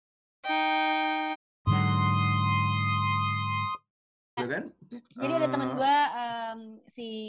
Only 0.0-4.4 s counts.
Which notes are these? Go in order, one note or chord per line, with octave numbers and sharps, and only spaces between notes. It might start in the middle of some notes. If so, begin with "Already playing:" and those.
D#4 G5
G#2 D3 F#3 C6 D#6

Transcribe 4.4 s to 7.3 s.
gitu kan. Jadi ada Eh, teman gue em, si